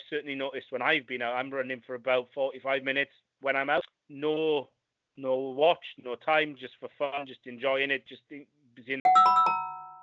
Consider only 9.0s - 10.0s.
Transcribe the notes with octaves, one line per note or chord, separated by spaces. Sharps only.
F#5
E6
B5
E6
A#5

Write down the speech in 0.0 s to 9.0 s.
certainly noticed when I've been out, I'm running for about 45 minutes when I'm out. No, no watch, no time, just for fun, just enjoying it, just seeing